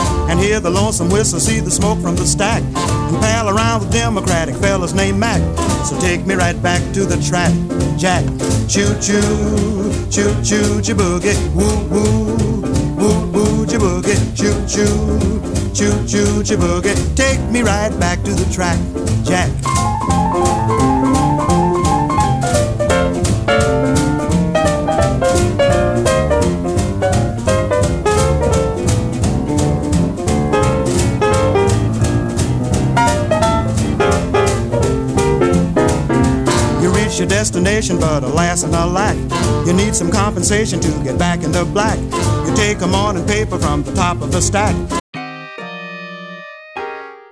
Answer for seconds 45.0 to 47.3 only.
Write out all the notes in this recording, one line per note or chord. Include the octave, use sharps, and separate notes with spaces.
D#3 C4 G4 D#5 F#5
F3 F#3 A#4 D5
C#4 G4 G#4 A#4 G#5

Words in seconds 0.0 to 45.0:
and hear the lonesome whistle, see the smoke from the stack, and pal around with Democratic fellas named Mac. So take me right back to the track, Jack. Choo choo, choo choo, choo boogie, woo woo, woo woo, choo boogie, choo choo, choo choo, choo boogie. Take me right back to the track, Jack. Your destination, but alas and alack, you need some compensation to get back in the black. You take a morning paper from the top of the stack